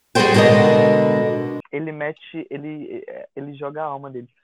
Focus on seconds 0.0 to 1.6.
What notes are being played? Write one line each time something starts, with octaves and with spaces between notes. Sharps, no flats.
G3 F#4 G#4 A4 C5 G5
B2 D3 G#3 A#4 D#5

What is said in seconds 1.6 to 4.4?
ele mete, ele ele joga a alma dele.